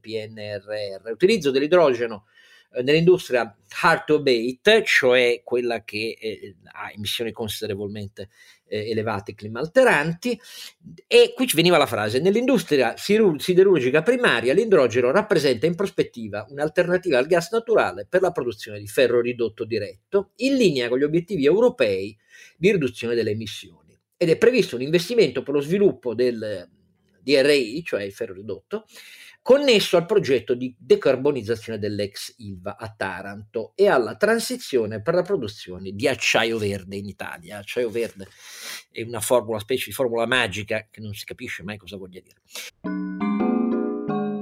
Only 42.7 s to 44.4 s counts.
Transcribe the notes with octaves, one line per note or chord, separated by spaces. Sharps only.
F#3 D4 F#6
G#3 C#4 C6 D6 C7 D7
A#3 C4 F4 G#4 F#5
D4 F4 G#4
D#3 G#3 G#4 F#5 C#6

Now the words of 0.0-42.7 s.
PNRR. L'utilizzo dell'idrogeno eh, nell'industria hard to abate, cioè quella che eh, ha emissioni considerevolmente eh, elevate clima alteranti e qui ci veniva la frase nell'industria siderurgica primaria l'idrogeno rappresenta in prospettiva un'alternativa al gas naturale per la produzione di ferro ridotto diretto in linea con gli obiettivi europei di riduzione delle emissioni ed è previsto un investimento per lo sviluppo del DRI, cioè il ferro ridotto, connesso al progetto di decarbonizzazione dell'ex Ilva a Taranto e alla transizione per la produzione di acciaio verde in Italia. Acciaio verde è una formula, specie di formula magica che non si capisce mai cosa voglia dire.